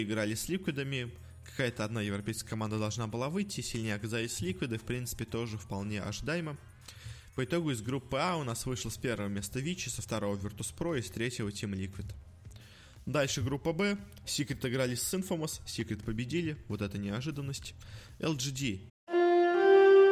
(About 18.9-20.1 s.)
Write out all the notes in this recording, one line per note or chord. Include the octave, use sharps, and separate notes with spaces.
F4
G4